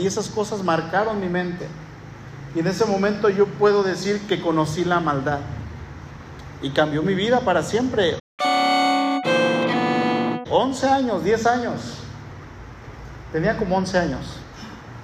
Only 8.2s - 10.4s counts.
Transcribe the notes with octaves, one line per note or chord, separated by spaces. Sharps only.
C#4 D5 F#5
A#2 D3 E3 C5
B3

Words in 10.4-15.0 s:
11 años, 10 años. Tenía como 11 años.